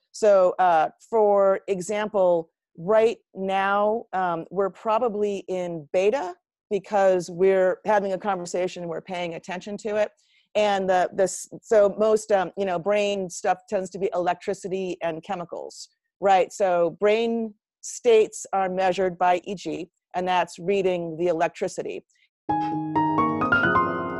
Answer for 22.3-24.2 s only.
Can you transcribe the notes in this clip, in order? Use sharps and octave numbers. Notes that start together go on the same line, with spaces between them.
D#3 G#5
D#3
D#3 A#5
A#3 C#6
C4 D#6
F6
F3 F#6
C6
C4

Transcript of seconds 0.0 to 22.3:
So, uh, for example, right now um, we're probably in beta because we're having a conversation, we're paying attention to it, and the this so most um, you know brain stuff tends to be electricity and chemicals, right? So brain states are measured by EEG and that's reading the electricity.